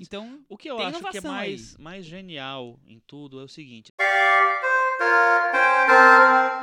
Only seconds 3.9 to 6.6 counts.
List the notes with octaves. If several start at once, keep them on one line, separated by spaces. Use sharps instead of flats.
G4 D5 F5 C#6
C5
F4 A#4 C#5
C#4 C5 G5
C4 A#4 C5 A5
C4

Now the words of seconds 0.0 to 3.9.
Então, O que eu acho que é mais, mais genial em tudo é o seguinte,